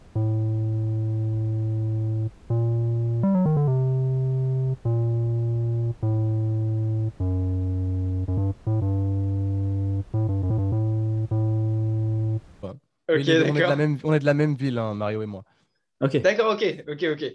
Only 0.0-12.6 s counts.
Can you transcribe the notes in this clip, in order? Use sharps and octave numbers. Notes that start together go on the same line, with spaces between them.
A2
A#2
G3
F#3
D#3
D3
C3
A#2
A2
F#2
F#2
G2
A2
G2
A2
G2
F#2
A2
G2
A2
A2